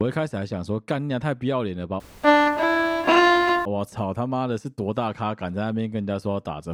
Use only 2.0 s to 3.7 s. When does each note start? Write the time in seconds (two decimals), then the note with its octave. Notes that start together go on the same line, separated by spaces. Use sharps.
2.24 D4
2.59 E4
3.06 F4